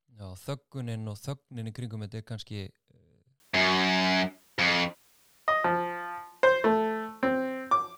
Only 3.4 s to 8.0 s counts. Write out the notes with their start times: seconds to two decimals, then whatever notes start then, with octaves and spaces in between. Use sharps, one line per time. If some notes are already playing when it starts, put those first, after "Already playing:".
3.54 F#2
4.59 F2
5.48 D#5
5.64 F3
6.43 C5
6.64 A3
7.23 C4
7.71 D6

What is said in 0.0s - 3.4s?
Já, þöggunin og þögnin í kringum þetta er kannski uh,